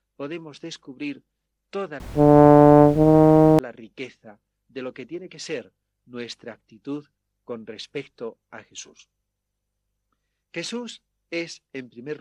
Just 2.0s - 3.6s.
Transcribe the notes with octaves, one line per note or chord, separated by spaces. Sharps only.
D3
D#3